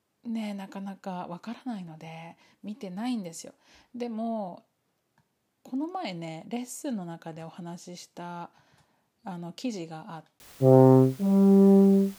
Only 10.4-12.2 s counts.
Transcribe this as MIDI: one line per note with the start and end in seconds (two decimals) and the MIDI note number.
10.61 11.05 48
11.21 12.05 55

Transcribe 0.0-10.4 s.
ねなかなかわからないので見てないんですよ。でもこの前ねレッスンの中でお話ししたあの記事があっ